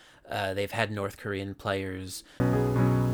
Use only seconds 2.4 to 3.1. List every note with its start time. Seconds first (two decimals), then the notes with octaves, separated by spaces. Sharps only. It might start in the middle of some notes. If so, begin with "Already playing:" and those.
Already playing: B1 B2 F#3 C#4 B4
2.52 B1 G#4
2.76 B2 F#3 C#4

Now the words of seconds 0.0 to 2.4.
Uh, they've had North Korean players.